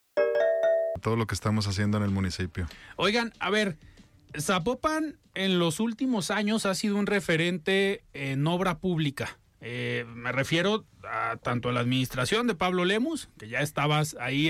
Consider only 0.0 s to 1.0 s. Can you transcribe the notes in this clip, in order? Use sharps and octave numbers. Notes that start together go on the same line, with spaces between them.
D4 G4 A#4 D5
D5
E5
E5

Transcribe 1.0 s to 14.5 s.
todo lo que estamos haciendo en el municipio. Oigan, a ver, Zapopan en los últimos años ha sido un referente en obra pública. Eh, me refiero a tanto a la administración de Pablo Lemus, que ya estabas ahí